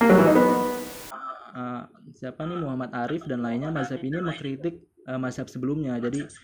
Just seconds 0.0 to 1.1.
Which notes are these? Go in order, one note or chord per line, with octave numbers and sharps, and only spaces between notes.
A#3
F#3
E3
D#4
B3